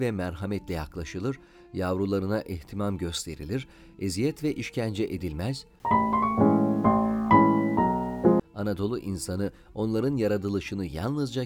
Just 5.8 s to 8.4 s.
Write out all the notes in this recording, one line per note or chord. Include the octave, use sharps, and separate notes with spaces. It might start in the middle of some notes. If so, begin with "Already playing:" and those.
A#5
A1 B5
C6
C#6
A2 E3 G#3 C#4
A1 C6
A2 E3 G#3 C#4 B5
B1 A#5
F3 G#3 C4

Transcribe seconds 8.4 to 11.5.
Anadolu insanı onların yaratılışını yalnızca